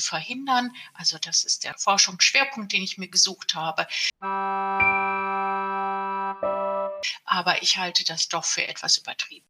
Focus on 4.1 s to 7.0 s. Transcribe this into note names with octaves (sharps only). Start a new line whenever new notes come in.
G3 G5 E6
D7
G3 D5 E5